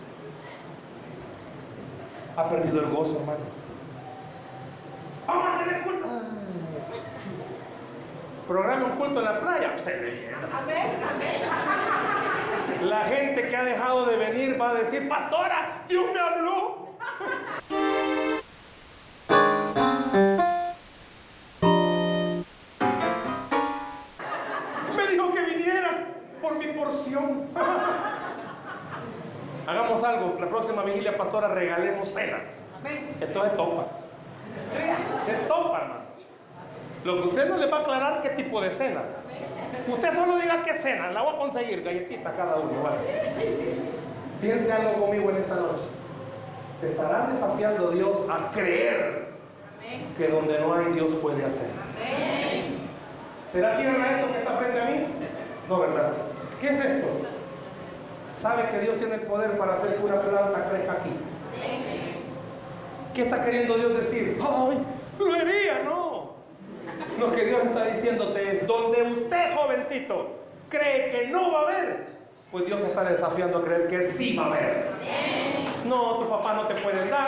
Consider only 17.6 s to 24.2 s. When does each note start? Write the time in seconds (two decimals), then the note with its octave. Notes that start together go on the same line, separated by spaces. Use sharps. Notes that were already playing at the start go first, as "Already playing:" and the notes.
17.70 D#4 G4 A4 C5
19.29 D#3 G#3 D4 B4 C#5 D5
19.76 C#3 B3 C4
20.14 G3
20.38 F4
21.62 F3 D4 G4 D#5 A#5 B5
22.80 G#2 B2 G3 C#4 F#4
23.00 F3 A3 A#3 E4
23.24 G2 C3 D#5
23.51 C#4 D4 A#4 B4 C#5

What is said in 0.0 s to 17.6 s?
Ha perdido el gozo, hermano. Vamos a tener culto. Programa un culto en la playa. Amén. Amén. La gente que ha dejado de venir va a decir, pastora, Dios me habló.